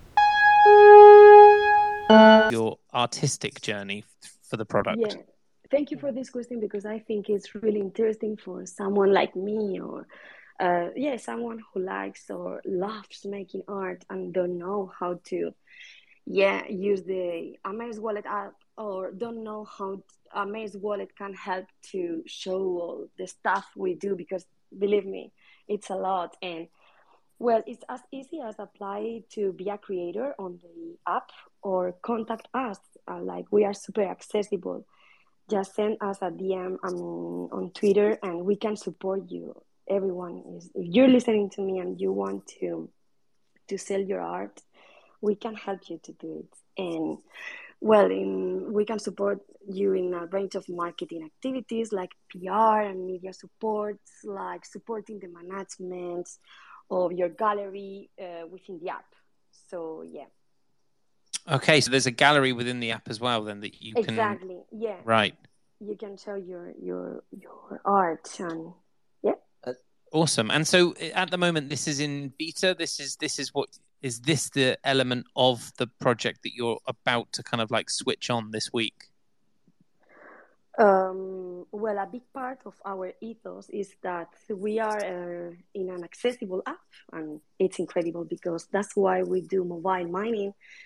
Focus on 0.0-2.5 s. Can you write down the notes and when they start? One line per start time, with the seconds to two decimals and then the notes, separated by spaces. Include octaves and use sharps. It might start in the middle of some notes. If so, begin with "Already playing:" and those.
0.17 G#5
0.67 G#4
2.10 A3 F#6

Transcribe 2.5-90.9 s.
your artistic journey for the product Yeah. Thank you for this question because I think it's really interesting for someone like me or uh, yeah, someone who likes or loves making art and don't know how to yeah, use the Amaze Wallet app or don't know how Amaze Wallet can help to show all the stuff we do because believe me, it's a lot and well, it's as easy as apply to be a creator on the app or contact us. Uh, like we are super accessible. Just send us a DM um, on Twitter, and we can support you. Everyone is. If you're listening to me and you want to to sell your art, we can help you to do it. And well, in, we can support you in a range of marketing activities like PR and media supports, like supporting the management of your gallery uh, within the app. So yeah, okay so there's a gallery within the app as well then that you can exactly. Yeah, right you can show your your your art and. Awesome. And so uh, at the moment, this is in beta. This is this is what is this the element of the project that you're about to kind of like switch on this week? Um, well, a big part of our ethos is that we are uh, in an accessible app, and it's incredible because that's why we do mobile mining